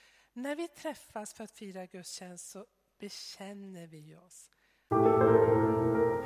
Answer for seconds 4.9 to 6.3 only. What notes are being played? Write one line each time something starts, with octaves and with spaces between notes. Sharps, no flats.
A2 A3 G4
A4
A2 A3 C5
A#4
A4
A#4
A2 A3
A2 A3 A#4
A#4
A#4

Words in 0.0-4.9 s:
När vi träffas för att fira gudstjänst så bekänner vi oss